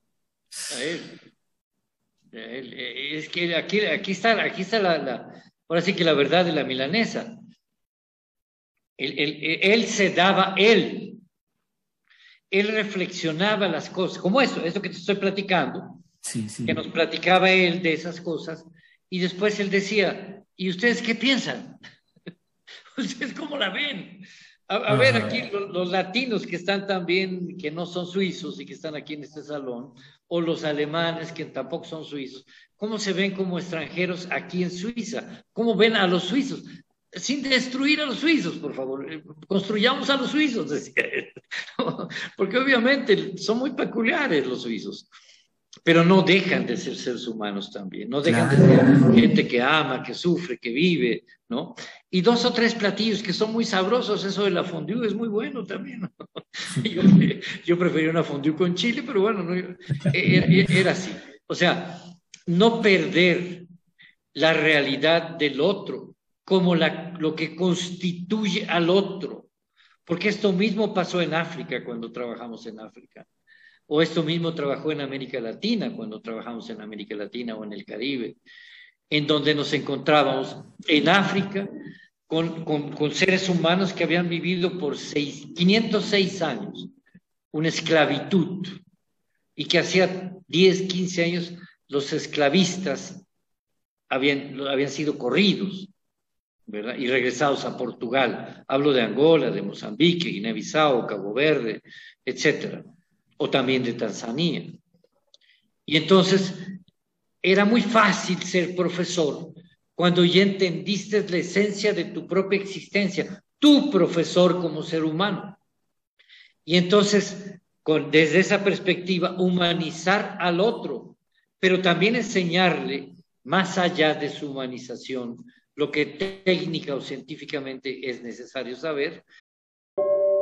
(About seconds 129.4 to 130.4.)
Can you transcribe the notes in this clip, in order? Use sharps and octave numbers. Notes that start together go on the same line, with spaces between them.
G4 D5 F#5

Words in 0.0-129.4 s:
A él. Es que aquí, aquí está, aquí está la Ahora sí que la verdad de la milanesa. Él, se daba, él, él reflexionaba las cosas, como eso, eso que te estoy platicando, que nos platicaba él de esas cosas, y después él decía, ¿y ustedes qué piensan? ¿Ustedes cómo la ven? A, ver, aquí los, latinos que están también, que no son suizos y que están aquí en este salón, o los alemanes que tampoco son suizos, ¿cómo se ven como extranjeros aquí en Suiza? ¿Cómo ven a los suizos? Sin destruir a los suizos, por favor. Construyamos a los suizos, decía Porque obviamente son muy peculiares los suizos, pero no dejan de ser seres humanos también, no dejan de ser gente que ama, que sufre, que vive, ¿no? Y dos o tres platillos que son muy sabrosos, eso de la fondue es muy bueno también. Yo, yo prefería una fondue con chile, pero bueno, no, era así. O sea, no perder la realidad del otro como la, lo que constituye al otro. Porque esto mismo pasó en África cuando trabajamos en África. O esto mismo trabajó en América Latina cuando trabajamos en América Latina o en el Caribe, en donde nos encontrábamos en África con, con, seres humanos que habían vivido por seis, 506 años una esclavitud y que hacía 10, 15 años los esclavistas habían, habían sido corridos, ¿verdad? Y regresados a Portugal. Hablo de Angola, de Mozambique, Guinea-Bissau, Cabo Verde, etcétera. O también de Tanzania. Y entonces era muy fácil ser profesor cuando ya entendiste la esencia de tu propia existencia, tu profesor como ser humano. Y entonces, con, desde esa perspectiva, humanizar al otro, pero también enseñarle, más allá de su humanización, lo que técnica o científicamente es necesario saber,